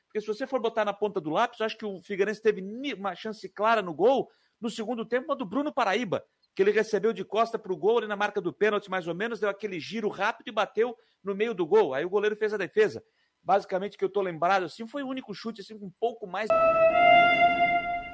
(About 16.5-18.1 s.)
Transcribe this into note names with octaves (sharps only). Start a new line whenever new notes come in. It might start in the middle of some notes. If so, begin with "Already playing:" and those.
Already playing: E5
F5